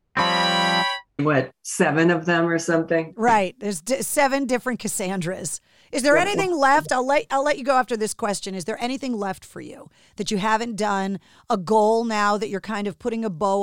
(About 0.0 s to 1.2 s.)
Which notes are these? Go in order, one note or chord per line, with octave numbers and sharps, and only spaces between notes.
F3 G3 C4 C#5 G5 B5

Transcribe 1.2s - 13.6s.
what seven of them or something. Right. There's d- seven different Cassandras. Is there anything left? I'll let I'll let you go after this question. Is there anything left for you that you haven't done? A goal now that you're kind of putting a bow